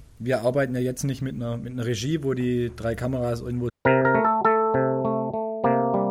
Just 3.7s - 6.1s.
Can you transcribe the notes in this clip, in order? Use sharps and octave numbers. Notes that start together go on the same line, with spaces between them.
C3 A#4
A#4
A3
A4
A3 A4
C3
A3
A3
C3 A#3
G3